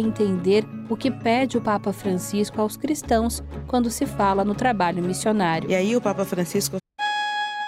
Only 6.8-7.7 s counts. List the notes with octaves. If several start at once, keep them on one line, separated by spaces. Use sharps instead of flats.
G#5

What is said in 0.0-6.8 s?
entender o que pede o Papa Francisco aos cristãos quando se fala no trabalho missionário. E aí o Papa Francisco